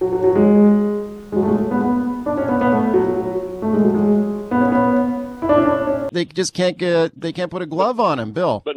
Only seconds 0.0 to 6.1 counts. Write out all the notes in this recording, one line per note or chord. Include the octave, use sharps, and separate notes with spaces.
F#3
F#3
F#3
G#3
G#3
F#3
A3
G#3
B3
B3
D4
C#4
B3
B3
A3
F#3
F#3
A3
G#3
F#3
G#3
B3
C#4
B3
E4
D4
C#4
D4
C#4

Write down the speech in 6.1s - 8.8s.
They just can't get. They can't put a glove on him, Bill. But